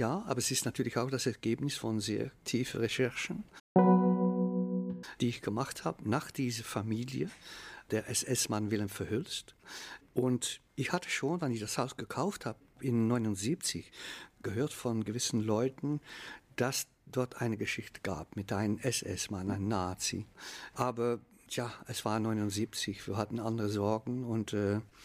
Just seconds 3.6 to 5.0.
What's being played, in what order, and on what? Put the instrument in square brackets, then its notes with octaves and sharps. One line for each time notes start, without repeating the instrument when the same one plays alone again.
[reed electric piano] F#3 B3 B4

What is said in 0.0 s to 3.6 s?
Ja, aber es ist natürlich auch das Ergebnis von sehr tiefen Recherchen,